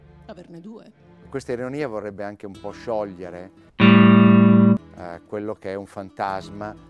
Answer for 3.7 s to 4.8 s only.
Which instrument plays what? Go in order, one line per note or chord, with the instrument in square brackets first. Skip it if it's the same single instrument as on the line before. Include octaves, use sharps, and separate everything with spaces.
[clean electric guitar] A2 G3